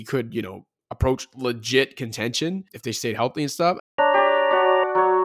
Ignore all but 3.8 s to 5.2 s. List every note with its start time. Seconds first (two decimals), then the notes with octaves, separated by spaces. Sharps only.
3.98 D4 C#5 A#5
4.14 G4 D5
4.51 F#4 D5
4.95 F#3 C#5